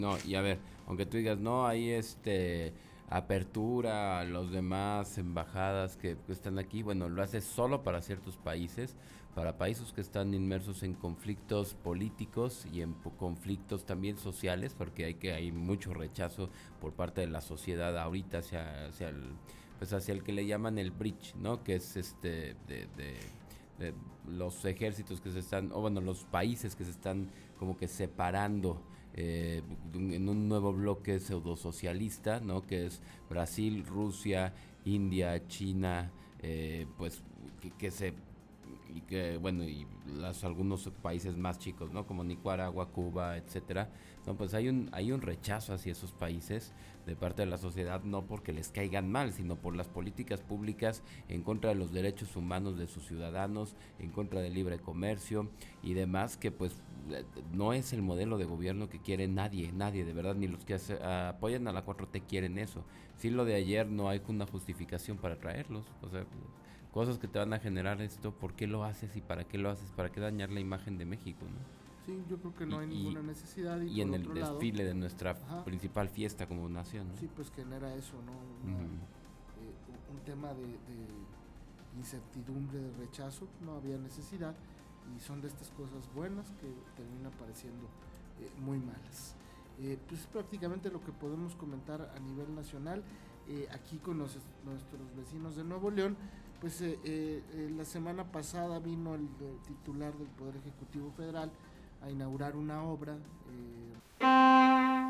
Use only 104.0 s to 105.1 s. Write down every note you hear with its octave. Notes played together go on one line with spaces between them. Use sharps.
C4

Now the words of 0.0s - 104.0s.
no, y a ver, aunque tú digas, no, ahí este apertura a los demás embajadas que, están aquí, bueno, lo hace solo para ciertos países, para países que están inmersos en conflictos políticos y en conflictos también sociales, porque hay que hay mucho rechazo por parte de la sociedad ahorita hacia, hacia el pues hacia el que le llaman el bridge, ¿no? Que es este de, de los ejércitos que se están, o bueno, los países que se están como que separando eh, en un nuevo bloque pseudo-socialista, ¿no? que es Brasil, Rusia, India, China, eh, pues que, se y que bueno y las algunos países más chicos no como Nicaragua Cuba etcétera no pues hay un hay un rechazo hacia esos países de parte de la sociedad no porque les caigan mal sino por las políticas públicas en contra de los derechos humanos de sus ciudadanos en contra del libre comercio y demás que pues no es el modelo de gobierno que quiere nadie nadie de verdad ni los que apoyan a la 4T quieren eso. Si lo de ayer no hay una justificación para traerlos o sea cosas que te van a generar esto, ¿por qué lo haces y para qué lo haces? ¿Para qué dañar la imagen de México? ¿no? Sí, yo creo que no hay ninguna necesidad. Y, en el desfile de nuestra principal fiesta como nación. Sí, pues genera eso, ¿no? Eh, un tema de, incertidumbre, de rechazo, no había necesidad y son de estas cosas buenas que terminan pareciendo eh, muy malas. Eh, pues es prácticamente lo que podemos comentar a nivel nacional. Aquí con nuestros vecinos de Nuevo León, pues eh, eh, la semana pasada vino el, titular del Poder Ejecutivo Federal a inaugurar una obra eh,